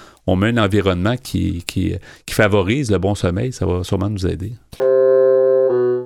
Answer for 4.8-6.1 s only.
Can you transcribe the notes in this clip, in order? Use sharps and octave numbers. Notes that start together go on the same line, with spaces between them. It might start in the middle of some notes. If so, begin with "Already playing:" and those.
Already playing: C3
B2